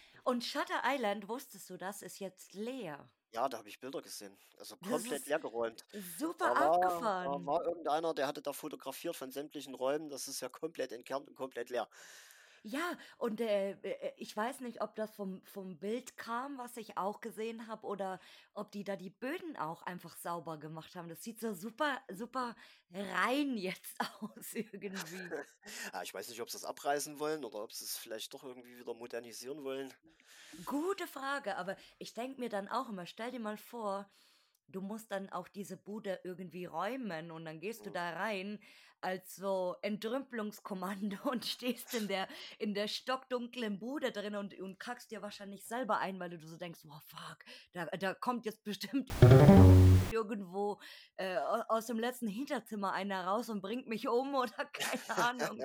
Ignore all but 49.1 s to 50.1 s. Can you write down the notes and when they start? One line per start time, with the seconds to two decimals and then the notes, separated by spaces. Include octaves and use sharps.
49.22 B2
49.31 C3
49.39 D3
49.48 G3
49.57 F#2